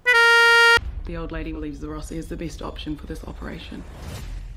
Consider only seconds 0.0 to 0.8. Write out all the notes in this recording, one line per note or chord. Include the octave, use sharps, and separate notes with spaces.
B4
A#4